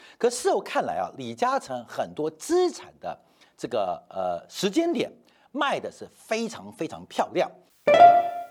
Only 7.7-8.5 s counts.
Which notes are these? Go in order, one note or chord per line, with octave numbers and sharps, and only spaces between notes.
D5
E5
F5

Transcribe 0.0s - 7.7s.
可事后看来啊，李嘉诚很多资产的这个呃时间点卖的是非常非常漂亮。